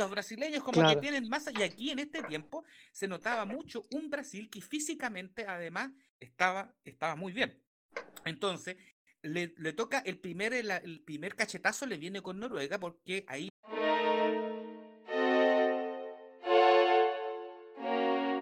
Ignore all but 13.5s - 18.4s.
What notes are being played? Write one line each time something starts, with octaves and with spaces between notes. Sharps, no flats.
A3 D#4 A#4
C4 F#4 A4 D#5
F4 A4 C#5 F#5
A#3 C#4 F#4 A#4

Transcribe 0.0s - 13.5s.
Los brasileños como Claro. que tienen masa. Y aquí en este tiempo se notaba mucho un Brasil que físicamente además estaba, estaba muy bien. Entonces, le, le toca el primer, el, el primer cachetazo le viene con Noruega porque ahí